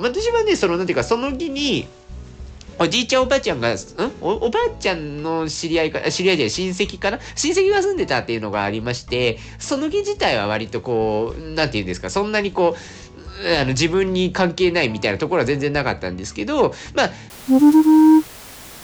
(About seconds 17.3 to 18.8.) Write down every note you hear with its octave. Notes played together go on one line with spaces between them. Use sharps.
C4
D4
D#4
D#4